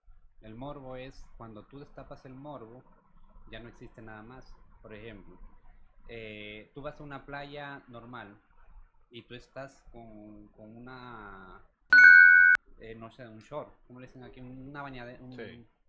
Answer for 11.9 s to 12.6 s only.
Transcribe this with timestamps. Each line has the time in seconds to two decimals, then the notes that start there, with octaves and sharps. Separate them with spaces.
11.93 F#6
11.98 C#7
12.04 G6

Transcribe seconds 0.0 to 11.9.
El morbo es cuando tú destapas el morbo, ya no existe nada más. Por ejemplo, eh, tú vas a una playa normal y tú estás con, con una,